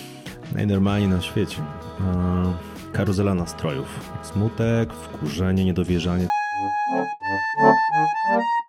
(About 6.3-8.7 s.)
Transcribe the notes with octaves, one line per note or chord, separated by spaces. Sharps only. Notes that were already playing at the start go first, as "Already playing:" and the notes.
Already playing: G#5
G2
D3 F#3 A3 C4
G2 A5
D3 F#3 A3 C4 A5
D#3 G#5
A5
G3 A#3
A#5